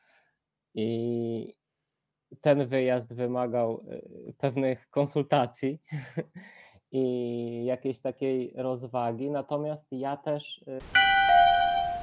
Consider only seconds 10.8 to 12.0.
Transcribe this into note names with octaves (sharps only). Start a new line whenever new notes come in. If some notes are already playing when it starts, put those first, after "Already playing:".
G5 F#6 B6 D7
F5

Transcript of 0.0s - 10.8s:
I ten wyjazd wymagał pewnych konsultacji i jakiejś takiej rozwagi. Natomiast ja też,